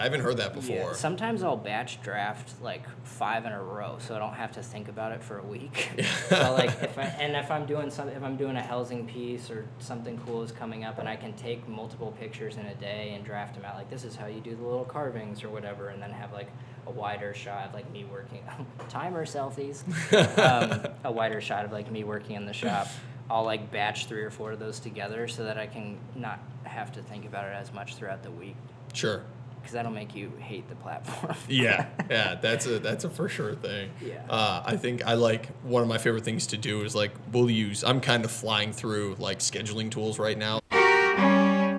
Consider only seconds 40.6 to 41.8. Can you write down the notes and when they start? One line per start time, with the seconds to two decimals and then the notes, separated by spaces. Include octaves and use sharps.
40.72 F#4 G4 A#4
41.15 G3 C#4